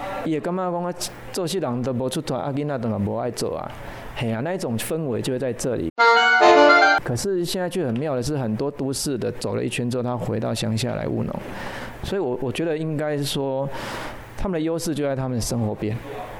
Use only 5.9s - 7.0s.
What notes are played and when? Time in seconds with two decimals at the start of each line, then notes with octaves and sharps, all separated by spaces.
5.99 A#3 F5
6.16 F#5
6.42 F4 A4 D#5
6.56 D4
6.69 F5
6.82 G5